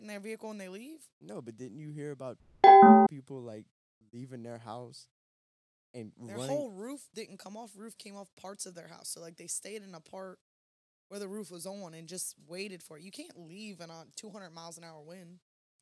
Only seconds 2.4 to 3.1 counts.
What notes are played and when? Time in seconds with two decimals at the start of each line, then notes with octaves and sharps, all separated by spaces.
2.64 G4 G5
2.82 A3